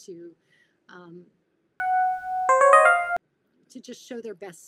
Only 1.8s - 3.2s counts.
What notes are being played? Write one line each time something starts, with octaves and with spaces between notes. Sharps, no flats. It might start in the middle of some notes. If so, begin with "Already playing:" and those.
Already playing: F#5
C5
C#5
D#5
F5